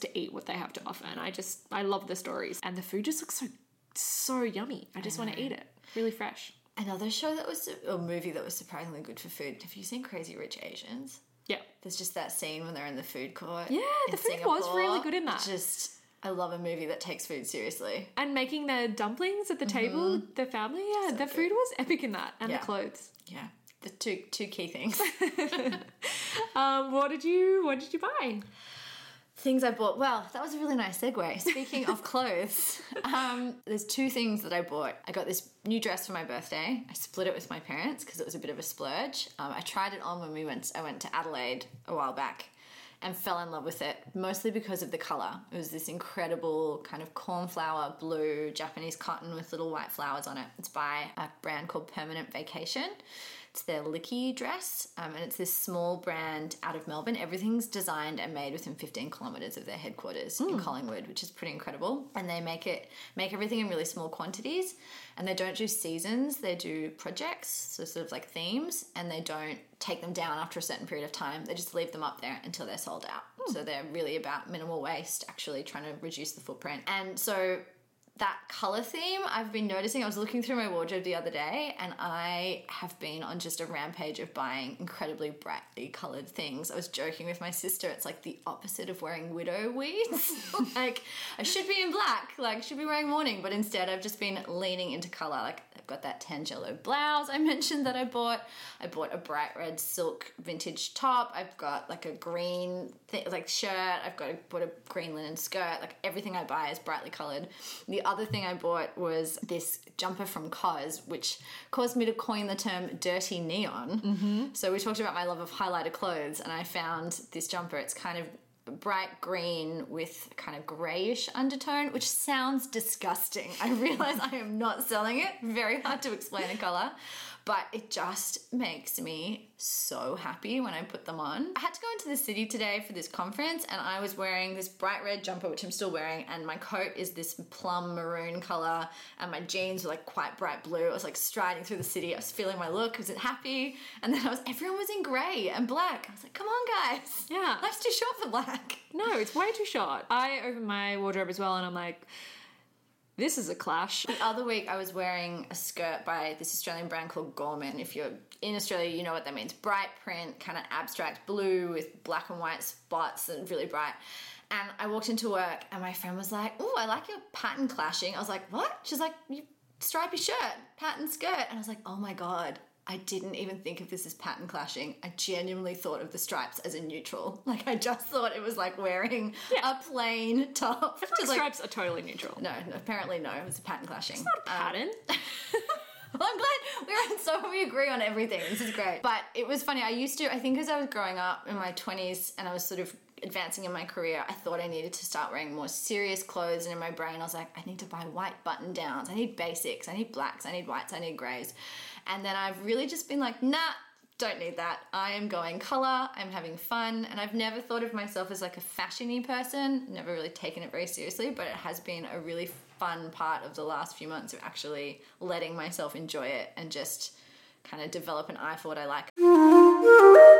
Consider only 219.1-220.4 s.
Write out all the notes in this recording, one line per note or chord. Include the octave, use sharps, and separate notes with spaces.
F4
D#4
F4
A#4
G4
D#5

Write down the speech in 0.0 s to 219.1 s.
to eat what they have to offer. And I just I love the stories. And the food just looks so so yummy. I just want to eat it. Really fresh. another show that was a movie that was surprisingly good for food have you seen crazy rich asians Yeah. There's just that scene when they're in the food court. Yeah, the food was really good in that. Just, I love a movie that takes food seriously. And making the dumplings at the table, the family, yeah, the food was epic in that, and Yeah. the clothes. Yeah, the two two key things. Um, what did you what did you buy? Things I bought. Well, that was a really nice segue. Speaking of clothes, um, there's two things that I bought. I got this new dress for my birthday. I split it with my parents because it was a bit of a splurge. Um, I tried it on when we went. I went to Adelaide a while back. and fell in love with it mostly because of the color. It was this incredible kind of cornflower blue Japanese cotton with little white flowers on it. It's by a brand called Permanent Vacation. It's their Licky dress, um, and it's this small brand out of Melbourne. Everything's designed and made within 15 kilometers of their headquarters in Collingwood, which is pretty incredible. And they make it make everything in really small quantities, and they don't do seasons. They do projects, so sort of like themes, and they don't take them down after a certain period of time. They just leave them up there until they're sold out. So they're really about minimal waste, actually trying to reduce the footprint. And so that color theme I've been noticing. I was looking through my wardrobe the other day and I have been on just a rampage of buying incredibly brightly colored things. I was joking with my sister, it's like the opposite of wearing widow weeds. like, I should be in black, like, should be wearing mourning, but instead I've just been leaning into color. Like, I've got that Tangelo blouse I mentioned that I bought. I bought a bright red silk vintage top. I've got like a green th- like shirt. I've got a, bought a green linen skirt. Like everything I buy is brightly colored. The other thing I bought was this jumper from COS, which caused me to coin the term dirty neon. Mm-hmm. So we talked about my love of highlighter clothes, and I found this jumper. It's kind of bright green with kind of grayish undertone, which sounds disgusting. I realize I am not selling it. Very hard to explain the color, but it just makes me so happy when I put them on. I had to go into the city today for this conference and I was wearing this bright red jumper, which I'm still wearing, and my coat is this plum maroon color, and my jeans were like quite bright blue. I was like striding through the city. I was feeling my look, I was happy, and then I was everyone was in grey and black. I was like, come on, guys. Yeah. Life's too short for black. No, it's way too short. I open my wardrobe as well and I'm like, this is a clash. The other week, I was wearing a skirt by this Australian brand called Gorman. If you're in Australia, you know what that means. Bright print, kind of abstract blue with black and white spots and really bright. And I walked into work and my friend was like, Oh, I like your pattern clashing. I was like, What? She's like, you stripy shirt, pattern skirt. And I was like, Oh my God. I didn't even think of this as pattern clashing. I genuinely thought of the stripes as a neutral. Like I just thought it was like wearing Yeah. a plain top. The Just like- stripes are totally neutral. no, no, apparently no. It was a pattern clashing. Not a um, pattern. Well, I'm glad we're on so we agree on everything. This is great. But it was funny. I used to, I think, as I was growing up in my 20s and I was sort of advancing in my career, I thought I needed to start wearing more serious clothes. And in my brain, I was like, I need to buy white button downs. I need basics. I need blacks. I need whites. I need grays. And then I've really just been like, nah. Don't need that. I am going color. I'm having fun, and I've never thought of myself as like a fashiony person. Never really taken it very seriously, but it has been a really fun part of the last few months of actually letting myself enjoy it and just kind of develop an eye for what I like.